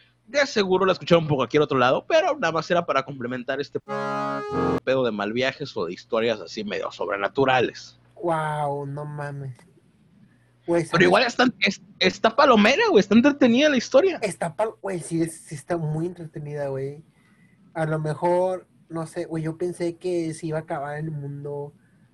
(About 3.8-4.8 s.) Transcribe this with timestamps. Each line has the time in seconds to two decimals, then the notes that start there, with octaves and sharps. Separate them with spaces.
3.89 C#3 G#3 C#4 G#4
4.50 F2 C3 D#3 A#3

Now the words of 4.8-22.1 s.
pedo de mal viajes o de historias así medio sobrenaturales. Wow, no mames. Pero igual está, es- está palomera, güey, está entretenida la historia. Está pal, güey, sí, es- sí está muy entretenida, güey. A lo mejor, no sé, güey, yo pensé que se iba a acabar el mundo.